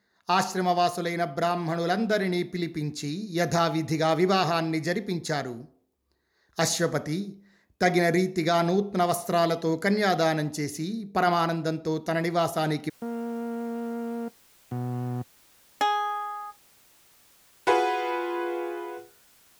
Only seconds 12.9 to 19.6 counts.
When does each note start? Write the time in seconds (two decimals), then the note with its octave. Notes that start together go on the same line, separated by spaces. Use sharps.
13.02 A#3
14.71 B2
15.81 G#4
17.67 F4 F#4 G#4 B4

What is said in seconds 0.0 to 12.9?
ఆశ్రమవాసులైన బ్రాహ్మణులందరినీ పిలిపించి యథావిధిగా వివాహాన్ని జరిపించారు. అశ్వపతి తగిన రీతిగా నూతన వస్త్రాలతో కన్యాదానం చేసి పరమానందంతో తన నివాసానికి